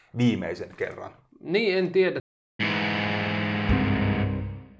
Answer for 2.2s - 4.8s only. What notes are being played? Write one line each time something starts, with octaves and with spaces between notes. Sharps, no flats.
G#2 E3
C2 G2 C4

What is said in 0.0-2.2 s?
viimeisen kerran? Niin, en tiedä.